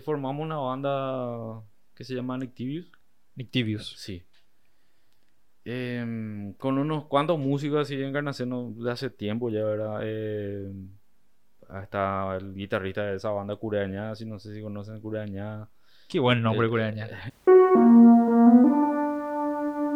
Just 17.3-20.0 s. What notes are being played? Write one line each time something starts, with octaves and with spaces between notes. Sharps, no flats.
F#4
A#3
A#3
B3
D4
D4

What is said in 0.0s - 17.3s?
formamos una banda que se llama Nictivius. Nictivius. Sí. Em, con unos cuantos músicos así en Encarnación de hace tiempo ya, ¿verdad? Em, hasta el guitarrista de esa banda Cureañá, si no sé si conocen Cureañá. Qué buen nombre, Eh, Cureaña.